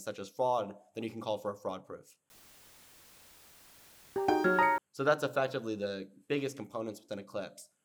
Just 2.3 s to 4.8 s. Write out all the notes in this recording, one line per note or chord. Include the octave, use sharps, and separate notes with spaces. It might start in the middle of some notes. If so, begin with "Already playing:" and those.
G4 A#5
D#4 F#4 G#4 G5
F#3 F6 G#6
C#5 A5 A#5 D#6 C#7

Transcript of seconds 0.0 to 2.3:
such as fraud, then you can call for a fraud proof.